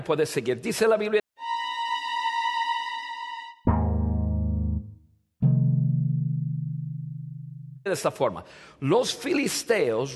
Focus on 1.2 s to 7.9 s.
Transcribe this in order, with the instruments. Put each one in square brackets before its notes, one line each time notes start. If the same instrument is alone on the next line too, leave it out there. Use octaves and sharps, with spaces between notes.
[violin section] A#5 B5
[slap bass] D#2 G#2 A#3
[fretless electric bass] C3 D#3 F3 A3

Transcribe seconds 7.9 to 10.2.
de esta forma, los filisteos